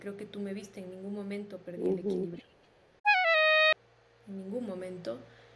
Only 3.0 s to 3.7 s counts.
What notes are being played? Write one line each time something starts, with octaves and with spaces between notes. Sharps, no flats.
G#5
F#5
E5
D#5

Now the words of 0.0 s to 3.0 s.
creo que tú me viste en ningún momento perdí el equilibrio,